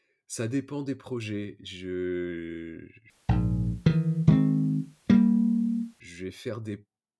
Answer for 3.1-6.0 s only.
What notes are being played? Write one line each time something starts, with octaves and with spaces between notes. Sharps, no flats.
A#1 G#2
D#3 E3
D#3 G#3 A#3 C4
G3 A#3